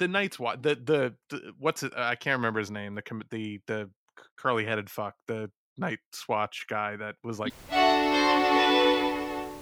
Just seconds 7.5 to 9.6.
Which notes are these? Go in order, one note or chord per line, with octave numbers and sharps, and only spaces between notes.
D4 F#4 A4 E5 F#5
C5
B4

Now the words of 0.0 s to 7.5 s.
The Knights. What the the, the what's it? I can't remember his name. The the the curly headed fuck. The Night's Watch guy that was like.